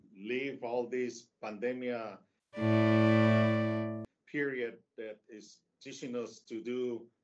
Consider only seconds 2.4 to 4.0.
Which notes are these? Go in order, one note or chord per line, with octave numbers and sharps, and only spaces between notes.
A2 E4 D5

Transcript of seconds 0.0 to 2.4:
live all this pandemic